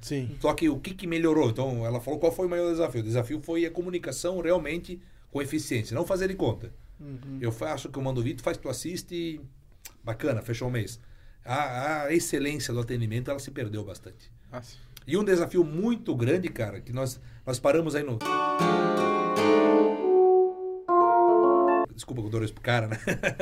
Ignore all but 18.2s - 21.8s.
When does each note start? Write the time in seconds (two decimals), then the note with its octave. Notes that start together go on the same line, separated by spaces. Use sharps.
18.21 D4 F#4
18.59 F3 G#3 G4
18.97 C4 F#4
19.36 G#3 A3 D4 D#4
20.01 F#4
20.88 F4
21.01 A#4
21.28 A3
21.43 C#4
21.68 A5